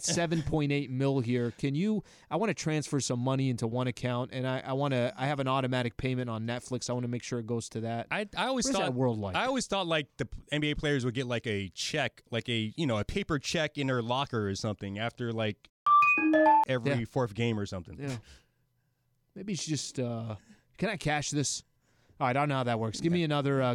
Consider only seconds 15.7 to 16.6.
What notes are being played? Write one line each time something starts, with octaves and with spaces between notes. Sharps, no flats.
D6
D#7
D#4
D#5
A5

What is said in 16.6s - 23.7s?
every Yeah. fourth game or something. yeah. maybe it's just. Uh, can I cash this? All right, I don't know how that works. Give me another. Uh,